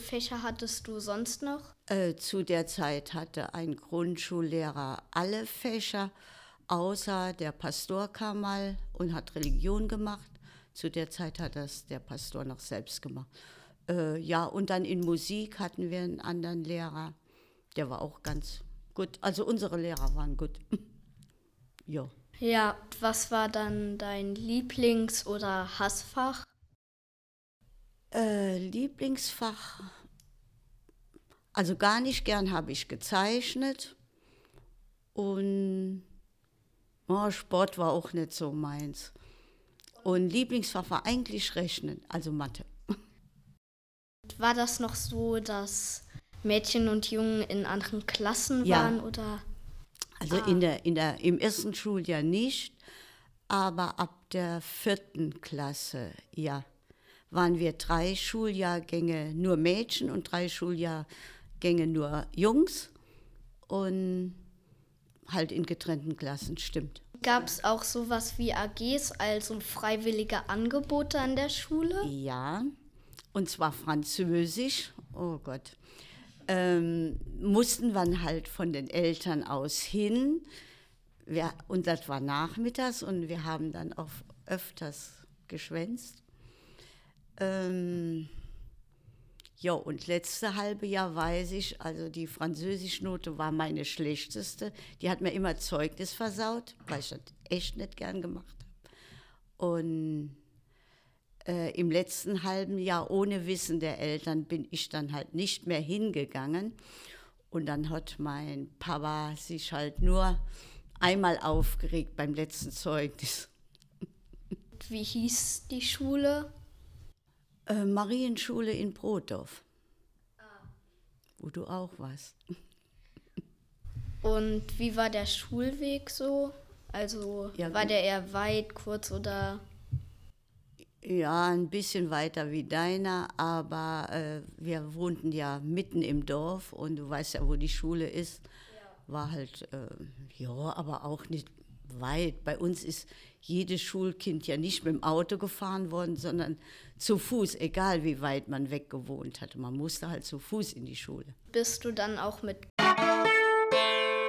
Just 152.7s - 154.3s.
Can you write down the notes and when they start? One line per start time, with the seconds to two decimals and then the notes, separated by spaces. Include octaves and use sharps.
152.79 G#3 F#4
152.97 A3 E4
153.25 A4
153.71 A3 C5